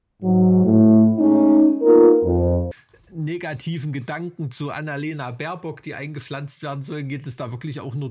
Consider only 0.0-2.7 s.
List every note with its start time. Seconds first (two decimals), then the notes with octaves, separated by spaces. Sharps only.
0.23 G#2 F#3
0.65 A2
1.18 G#3 A3 C#4 D#4
1.82 A#3 B3 D#4 F4 A#4
2.24 F2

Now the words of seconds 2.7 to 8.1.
negativen Gedanken zu Annalena Baerbock, die eingepflanzt werden sollen, geht es da wirklich auch nur